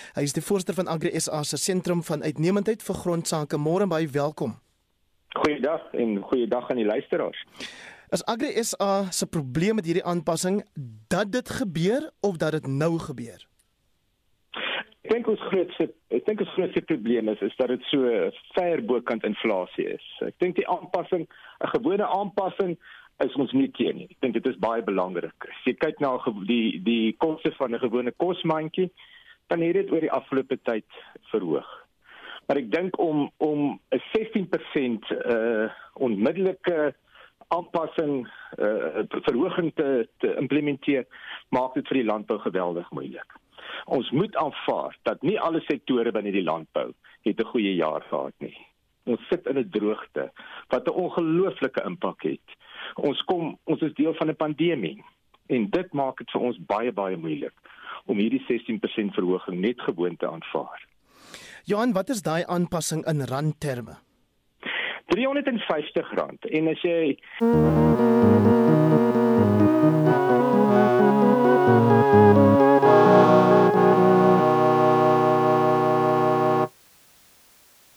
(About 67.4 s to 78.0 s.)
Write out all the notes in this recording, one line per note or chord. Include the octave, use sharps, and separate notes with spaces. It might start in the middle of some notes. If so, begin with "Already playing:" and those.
Already playing: A#3
D#2
A#2
A#3
B2
A#3
G#2
A#3
D#3
A#3
A#3
G#2
D#4
D#3
C#3 F#4
B2 B3
C#3
G#3
B2
F#4
C#3 G#3
B3
F#4
A#2
G#4
G#2
C#4
G#4
B2 D#3 G#4
F#3
F#3
G#4
B2 D#3 F#3
F#3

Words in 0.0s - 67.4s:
Hy is die voorsteur van Agri SA se sentrum van uitnemendheid vir grondsake. Môre baie welkom. Goeiedag en goeiedag aan die luisteraars. As Agri SA se probleem met hierdie aanpassing dat dit gebeur of dat dit nou gebeur? Dink ons grootste ek dink ons grootste probleem is is dat dit so ver bokant inflasie is. Ek dink die aanpassing, 'n gewone aanpassing is ons nie teen nie. Ek dink dit is baie belangrik. As jy kyk na die die koste van 'n gewone kosmandjie, dan het dit oor die afgelope tyd verhoog. Maar ek dink om om 'n 16% uh onmiddellike aanpassing uh verhoging te te implementeer, maak dit vir die landbou geweldig moeilik. Ons moet aanvaar dat nie alle sektore binne die landbou het 'n goeie jaar gehad nie. Ons sit in 'n droogte wat 'n ongelooflike impak het. Ons kom ons is deel van 'n pandemie en dit maak dit vir ons baie baie moeilik om hierdie 16% verhoging net gewoon te aanvaar. Johan, wat is daai aanpassing in randterme? R350 en as jy